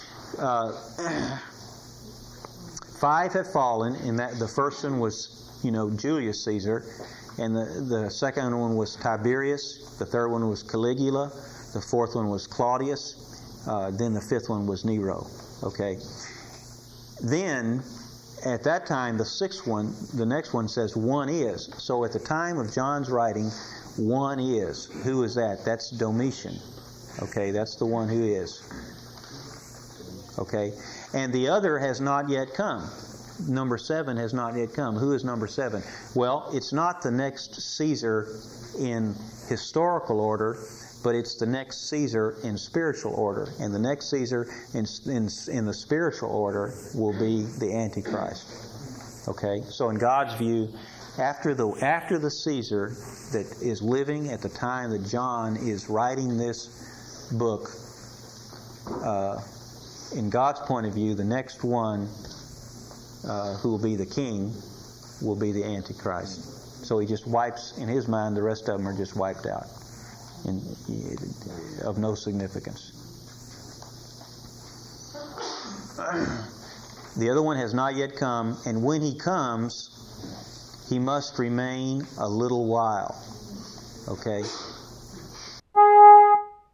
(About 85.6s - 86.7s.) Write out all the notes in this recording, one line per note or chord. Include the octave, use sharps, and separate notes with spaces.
G#4